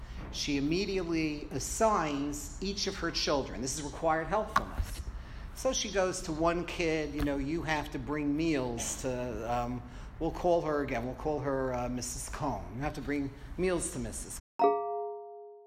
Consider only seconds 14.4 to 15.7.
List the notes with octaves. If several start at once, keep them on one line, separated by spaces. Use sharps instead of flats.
G#4 F5 A#5